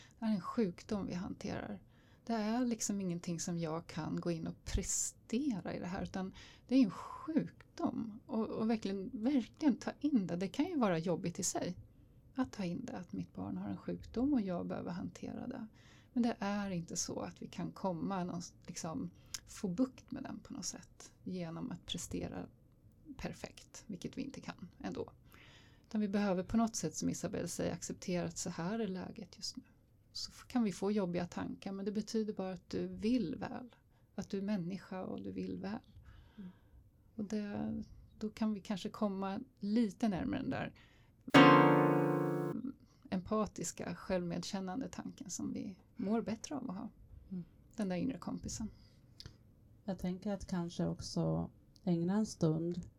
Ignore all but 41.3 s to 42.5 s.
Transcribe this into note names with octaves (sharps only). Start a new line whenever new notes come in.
D3 F3 B3 C#4 A#4 C5